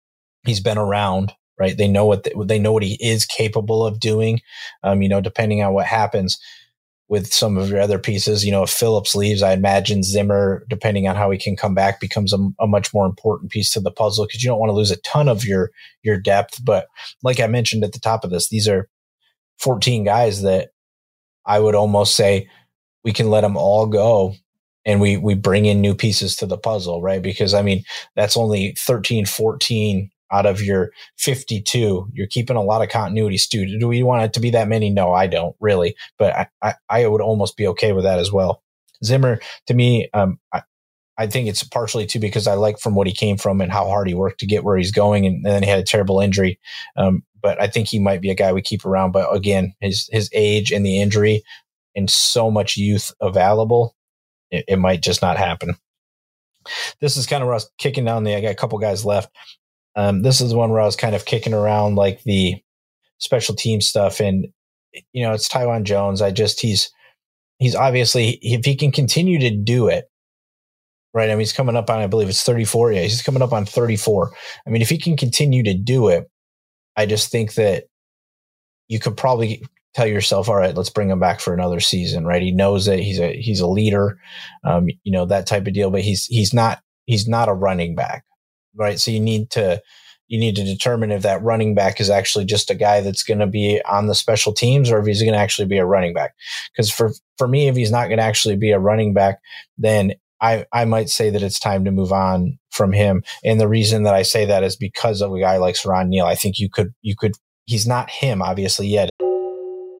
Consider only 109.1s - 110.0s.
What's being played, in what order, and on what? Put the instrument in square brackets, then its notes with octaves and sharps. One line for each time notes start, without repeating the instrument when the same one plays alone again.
[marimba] F#4 C5 D5 G5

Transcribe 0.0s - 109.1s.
he's been around right? They know what the, they know what he is capable of doing. Um, you know, depending on what happens with some of your other pieces, you know, if Phillips leaves, I imagine Zimmer, depending on how he can come back, becomes a, a much more important piece to the puzzle because you don't want to lose a ton of your your depth. But like I mentioned at the top of this, these are 14 guys that I would almost say we can let them all go and we we bring in new pieces to the puzzle, right? Because I mean, that's only 13, 14 out of your 52. You're keeping a lot of continuity. Stu, do we want it to be that many? No, I don't really, but I, I, I would almost be okay with that as well. Zimmer, to me, um, I, I think it's partially too because I like from what he came from and how hard he worked to get where he's going, and, and then he had a terrible injury. Um, but I think he might be a guy we keep around. But again, his his age and the injury and so much youth available, it, it might just not happen. This is kind of us kicking down the. I got a couple guys left. Um, this is the one where I was kind of kicking around like the special team stuff, and you know, it's Taiwan Jones. I just he's he's obviously if he can continue to do it, right? I mean, he's coming up on I believe it's 34. Yeah, he's coming up on 34. I mean, if he can continue to do it, I just think that you could probably tell yourself, all right, let's bring him back for another season, right? He knows that he's a he's a leader, um, you know that type of deal, but he's he's not he's not a running back, right? So you need to you need to determine if that running back is actually just a guy that's going to be on the special teams or if he's going to actually be a running back. Because for for me, if he's not going to actually be a running back, then I I might say that it's time to move on from him. And the reason that I say that is because of a guy like Siran Neal. I think you could you could he's not him obviously yet.